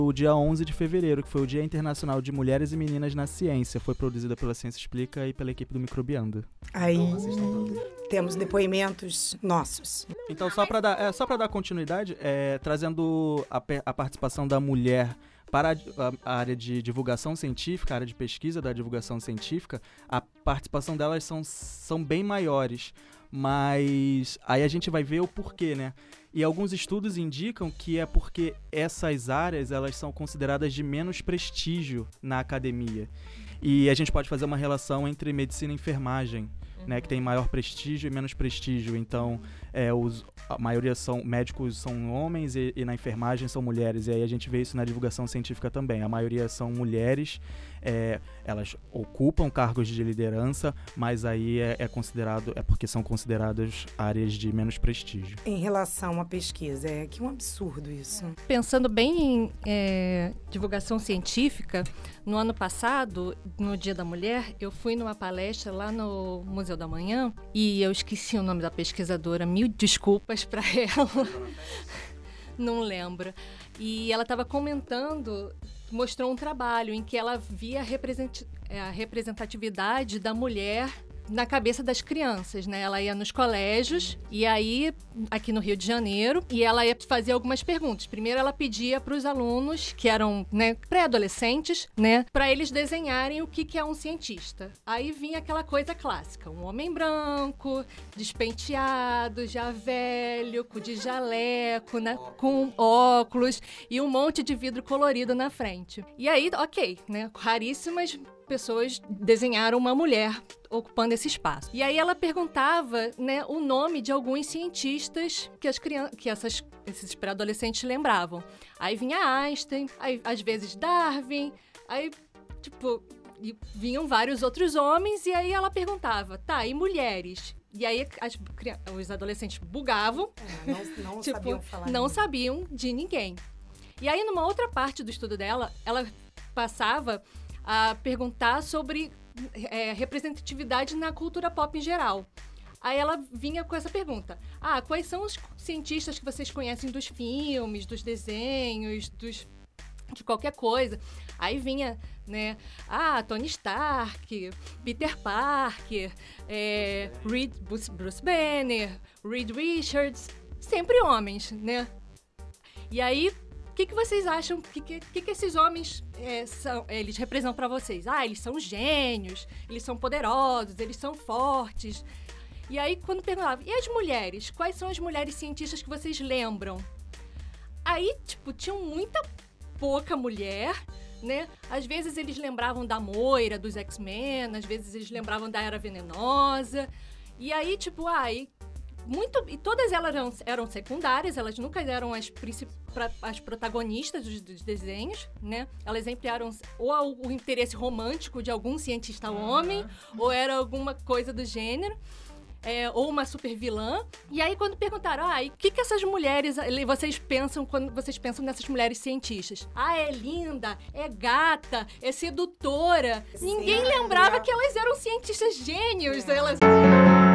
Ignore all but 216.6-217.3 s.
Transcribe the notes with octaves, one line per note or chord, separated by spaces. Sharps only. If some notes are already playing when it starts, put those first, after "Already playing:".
F#2 A4
F#3
C5
F#3